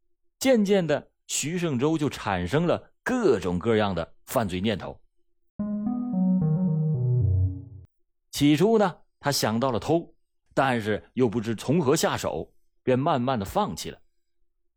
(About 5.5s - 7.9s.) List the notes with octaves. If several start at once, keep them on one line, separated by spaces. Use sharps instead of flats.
G#3
B3
F#3
D#3
F#3
D#3
B2
F#2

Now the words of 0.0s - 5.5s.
渐渐的，徐胜洲就产生了各种各样的犯罪念头。